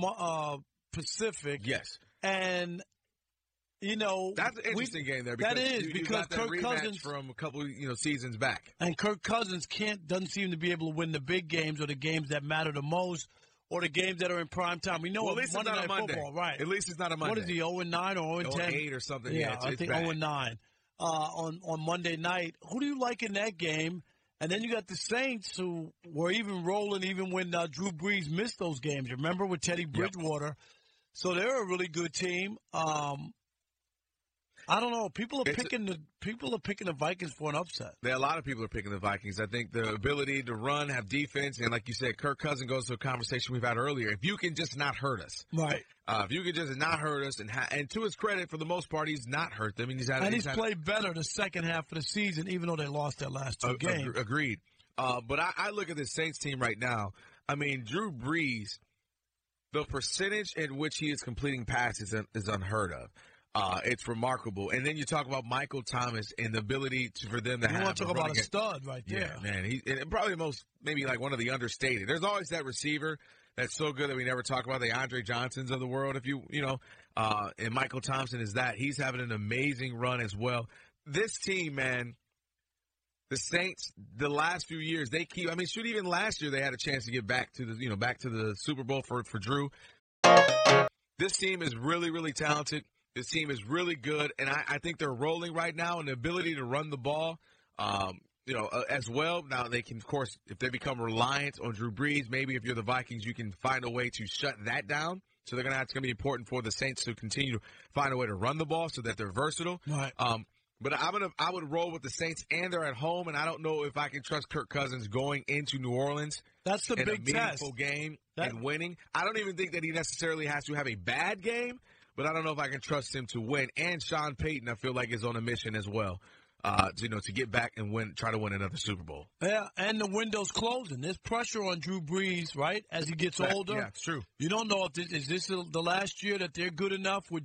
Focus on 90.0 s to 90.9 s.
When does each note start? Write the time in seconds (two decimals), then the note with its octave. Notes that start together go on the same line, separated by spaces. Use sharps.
90.24 F3 A#3 C#4 D#5
90.37 C#5
90.48 D#5
90.65 C#3 F3 A#3 C#4